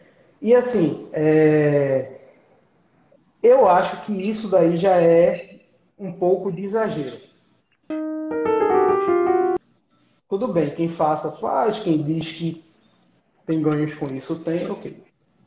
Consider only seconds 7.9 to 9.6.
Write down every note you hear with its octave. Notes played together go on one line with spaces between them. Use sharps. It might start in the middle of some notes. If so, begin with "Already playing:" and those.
Already playing: D#4
A#4
A4
G#4
F#4
G4
G4
F4
F#4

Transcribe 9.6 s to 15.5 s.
tudo bem, quem faça, faz, quem diz que tem ganhos com isso, tem, ok.